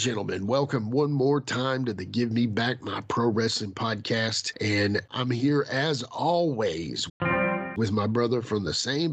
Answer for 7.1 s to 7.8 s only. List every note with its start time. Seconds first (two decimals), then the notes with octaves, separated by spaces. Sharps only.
7.22 F3
7.25 C4
7.29 G3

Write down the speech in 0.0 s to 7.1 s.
gentlemen, welcome one more time to the Give Me Back My Pro Wrestling podcast. And I'm here as always